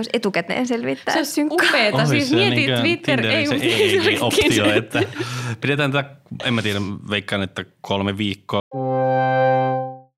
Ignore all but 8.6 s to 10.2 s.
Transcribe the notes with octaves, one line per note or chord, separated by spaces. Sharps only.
C3 C5 G5